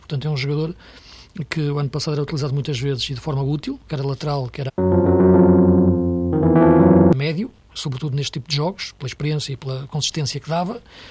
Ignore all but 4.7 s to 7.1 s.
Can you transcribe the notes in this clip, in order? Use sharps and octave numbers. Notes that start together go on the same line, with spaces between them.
F#2 F#3
F2 F3
F#2 F#3
F#2 F#3
F2 F3
D#3
E2 E3
E3
F2 F3
F#2 F#3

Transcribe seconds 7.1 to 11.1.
médio, sobretudo neste tipo de jogos, pela experiência e pela consistência que dava,